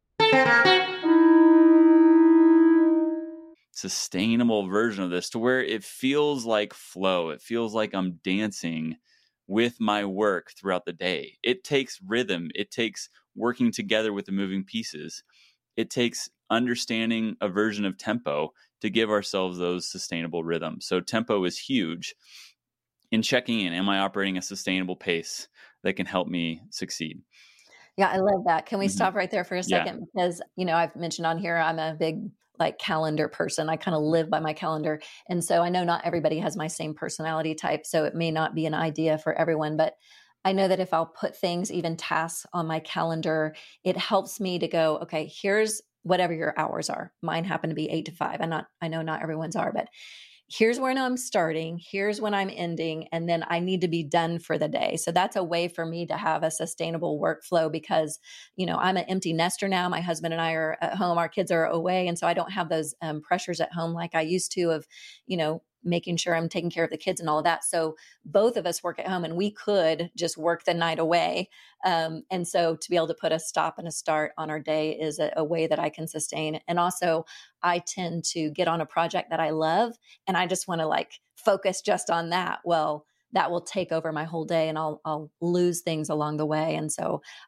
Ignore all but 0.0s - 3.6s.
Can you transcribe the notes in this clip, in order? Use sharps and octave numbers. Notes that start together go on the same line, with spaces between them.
A4
C4
A#3
F#4
D#4 E4